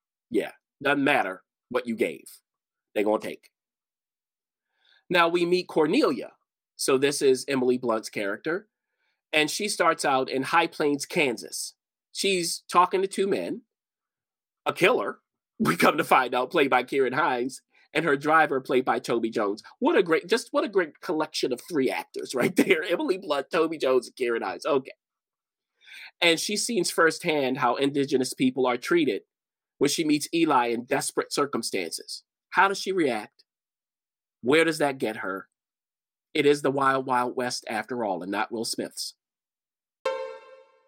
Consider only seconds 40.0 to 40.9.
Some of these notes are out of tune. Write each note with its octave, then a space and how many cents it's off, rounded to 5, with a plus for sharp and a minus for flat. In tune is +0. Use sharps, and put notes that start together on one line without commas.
A4 +45 C5 +5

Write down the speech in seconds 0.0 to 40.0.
Yeah, doesn't matter what you gave, they're going to take. Now we meet Cornelia. So this is Emily Blunt's character. And she starts out in High Plains, Kansas. She's talking to two men, a killer, we come to find out, played by Ciarán Hinds, and her driver, played by Toby Jones. What a great, just what a great collection of three actors right there Emily Blunt, Toby Jones, and Ciarán Hinds. Okay. And she sees firsthand how indigenous people are treated when she meets Eli in desperate circumstances. How does she react? Where does that get her? It is the Wild Wild West after all, and not Will Smith's.